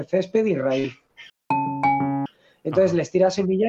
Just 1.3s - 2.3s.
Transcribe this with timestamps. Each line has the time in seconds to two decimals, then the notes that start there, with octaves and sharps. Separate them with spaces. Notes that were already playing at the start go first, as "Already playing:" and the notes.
1.50 C#3 A5
1.66 C#3
1.83 C#3 G#5
2.00 C#3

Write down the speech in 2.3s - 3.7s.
Entonces les tira semilla